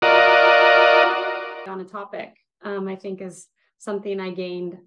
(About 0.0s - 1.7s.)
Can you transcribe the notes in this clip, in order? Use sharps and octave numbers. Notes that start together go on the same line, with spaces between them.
F4 F#4 A#4 D5 D#5